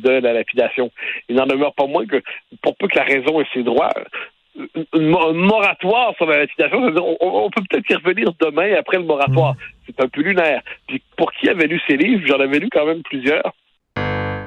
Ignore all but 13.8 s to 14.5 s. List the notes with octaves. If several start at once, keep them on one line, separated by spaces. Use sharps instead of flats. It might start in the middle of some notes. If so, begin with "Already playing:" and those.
G1